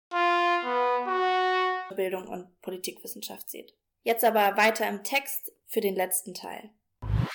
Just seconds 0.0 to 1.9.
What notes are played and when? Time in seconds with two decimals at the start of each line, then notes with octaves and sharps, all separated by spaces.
0.13 F4
0.65 B3
1.08 F#4